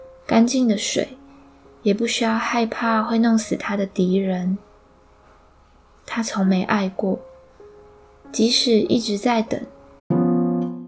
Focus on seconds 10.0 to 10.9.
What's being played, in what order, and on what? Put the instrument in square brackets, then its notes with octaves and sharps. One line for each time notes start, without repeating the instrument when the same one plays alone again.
[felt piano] F3 B3 C#4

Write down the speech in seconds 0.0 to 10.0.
干净的水，也不需要害怕会弄死他的敌人。他从没爱过，即使一直在等，